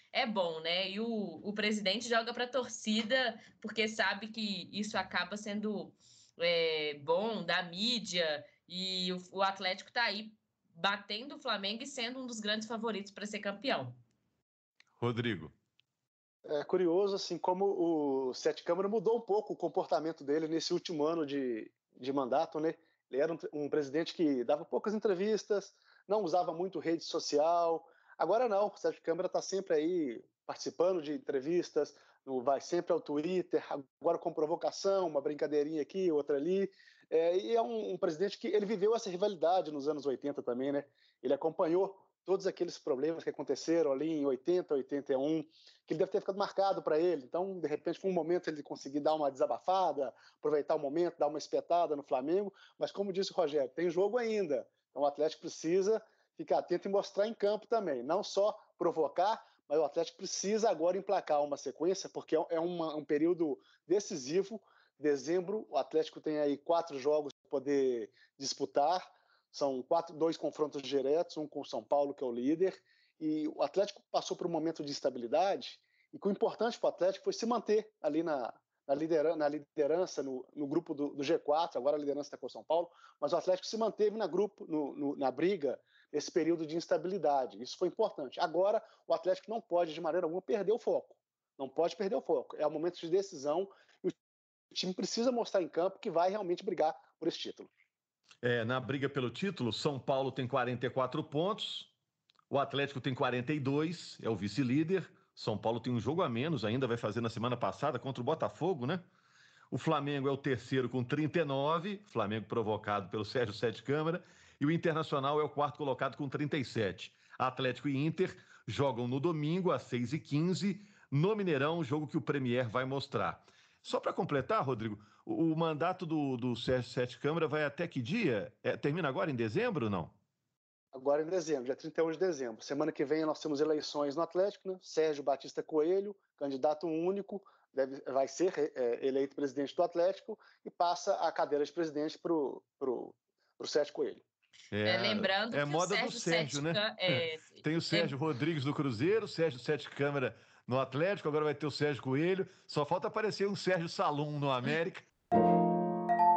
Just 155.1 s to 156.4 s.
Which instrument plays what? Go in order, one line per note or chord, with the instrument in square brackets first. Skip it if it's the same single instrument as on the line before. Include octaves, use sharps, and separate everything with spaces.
[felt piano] F3 A3 D#4 A#4 C#5 [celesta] F5
[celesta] F5
A5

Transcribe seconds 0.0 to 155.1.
é bom, né? E o, o presidente joga para a torcida porque sabe que isso acaba sendo é, bom da mídia e o, o Atlético está aí batendo o Flamengo e sendo um dos grandes favoritos para ser campeão. Rodrigo. É curioso, assim, como o Sete Câmara mudou um pouco o comportamento dele nesse último ano de, de mandato, né? Ele era um, um presidente que dava poucas entrevistas, não usava muito rede social. Agora não, o Sérgio Câmara está sempre aí participando de entrevistas, vai sempre ao Twitter, agora com provocação, uma brincadeirinha aqui, outra ali. É, e é um, um, presidente que ele viveu essa rivalidade nos anos 80 também, né? Ele acompanhou todos aqueles problemas que aconteceram ali em 80, 81, que ele deve ter ficado marcado para ele. Então, de repente, foi um momento ele conseguir dar uma desabafada, aproveitar o momento, dar uma espetada no Flamengo. Mas, como disse o Rogério, tem jogo ainda. Então, o Atlético precisa ficar atento e mostrar em campo também, não só provocar, mas o Atlético precisa agora emplacar uma sequência, porque é, é uma, um período decisivo. Dezembro, o Atlético tem aí quatro jogos para poder disputar. São quatro, dois confrontos diretos, um com o São Paulo, que é o líder. E o Atlético passou por um momento de instabilidade. E o importante para o Atlético foi se manter ali na, na, liderança, na liderança no, no, grupo do, do, G4, agora a liderança está com o São Paulo, mas o Atlético se manteve na, grupo, no, no, na briga nesse período de instabilidade. Isso foi importante. Agora, o Atlético não pode, de maneira alguma, perder o foco. Não pode perder o foco. É o momento de decisão e o time precisa mostrar em campo que vai realmente brigar por esse título. É, na briga pelo título, São Paulo tem 44 pontos, o Atlético tem 42, é o vice-líder. São Paulo tem um jogo a menos ainda, vai fazer na semana passada contra o Botafogo, né? O Flamengo é o terceiro com 39, Flamengo provocado pelo Sérgio Sete Câmara, e o Internacional é o quarto colocado com 37. Atlético e Inter jogam no domingo às 6h15, no Mineirão, jogo que o Premier vai mostrar. Só para completar, Rodrigo, o, o mandato do, do Sérgio Sete Câmara vai até que dia? É, termina agora em dezembro ou não? Agora em dezembro, dia 31 de dezembro. Semana que vem nós temos eleições no Atlético, né? Sérgio Batista Coelho, candidato único, deve, vai ser é, eleito presidente do Atlético e passa a cadeira de presidente para o Sérgio Coelho. É, é, lembrando é que moda o Sérgio do Sérgio, Sete né? É, Tem o Sérgio Rodrigues do Cruzeiro, Sérgio Sete Câmara no Atlético, agora vai ter o Sérgio Coelho. Só falta aparecer um Sérgio Salum no América.